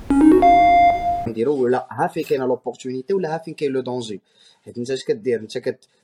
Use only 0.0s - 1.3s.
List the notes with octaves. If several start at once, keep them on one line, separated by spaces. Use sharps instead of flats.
C#4
D#4
F#4
F5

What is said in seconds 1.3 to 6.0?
نديرو ولا ها فين كاينة l'opportunité ولا ها فين كاين le danger حيت انت اش كدير انت كت